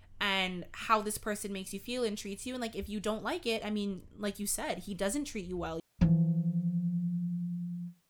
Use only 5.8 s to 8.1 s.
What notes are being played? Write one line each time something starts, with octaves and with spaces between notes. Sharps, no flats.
E3 F3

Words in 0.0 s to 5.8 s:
and how this person makes you feel and treats you. And like if you don't like it, I mean, like you said, he doesn't treat you well.